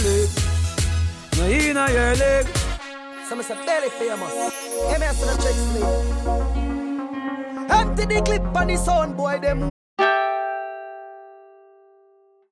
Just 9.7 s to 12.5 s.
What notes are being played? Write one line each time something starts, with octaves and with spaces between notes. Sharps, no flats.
G4 A4 E5 G5